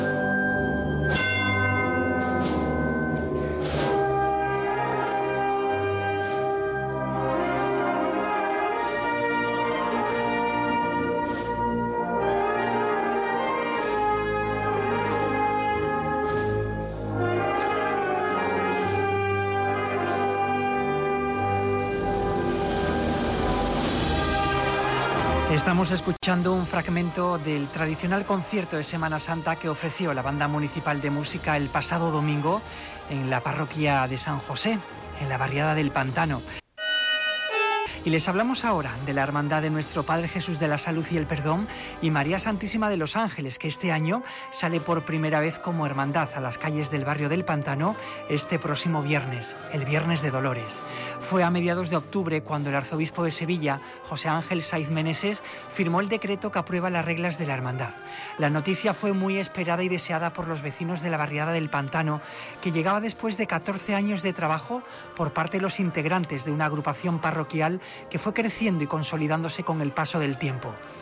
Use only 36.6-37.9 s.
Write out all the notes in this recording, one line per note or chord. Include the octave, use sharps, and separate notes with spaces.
D#5 F#6
G#4 A4